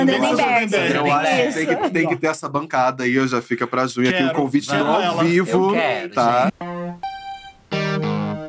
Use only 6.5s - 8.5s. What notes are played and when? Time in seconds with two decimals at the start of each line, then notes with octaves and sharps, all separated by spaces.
6.61 F3
7.03 G5
7.72 D#3 G3
8.03 G#2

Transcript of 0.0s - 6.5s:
Cabelo da Sandra. Eu acho que tem que, tem que ter essa bancada aí, eu já fica pra junho aqui o Quero, convite quero ao ela. vivo, Eu quero, tá?